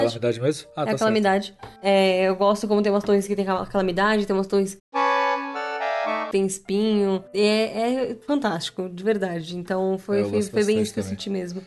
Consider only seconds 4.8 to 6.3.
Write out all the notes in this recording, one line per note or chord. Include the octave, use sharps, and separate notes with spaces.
C#4 B4 C#5 G#5 A5 D6
A4 D5 F#5 E6 F6
D5 E5 F5 G5 G#5 A#5
A3 D#4 E5 C#6 D6